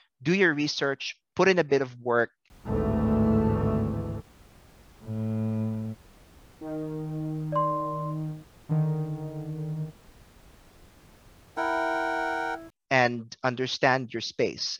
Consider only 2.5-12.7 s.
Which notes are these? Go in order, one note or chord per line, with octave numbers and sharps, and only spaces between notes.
G#1 D2 A2 E3 A3
A2
D#3
D5 C6
D3 D#3
E4 A#4 F#5 G5